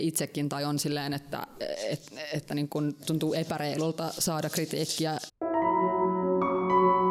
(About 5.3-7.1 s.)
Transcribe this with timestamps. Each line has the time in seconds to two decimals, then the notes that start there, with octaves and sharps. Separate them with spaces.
5.41 E4
5.54 A#5
5.62 F#3 B5
5.82 F#3
6.01 F#3
6.22 C#4
6.42 F#3 C#6
6.63 F#3
6.70 B5
6.82 F#3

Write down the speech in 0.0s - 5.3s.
itsekin tai on silleen, että, että, että niin kuin tuntuu epäreilulta saada kritiikkiä